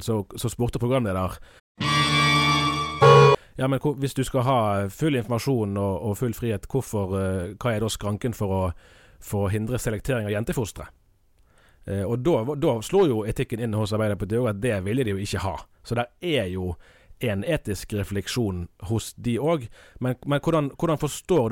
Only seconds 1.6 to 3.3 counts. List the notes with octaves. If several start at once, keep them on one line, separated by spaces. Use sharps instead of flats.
D#2 D3 C#6 D6
C#2 G#4 A#4 B4 C#5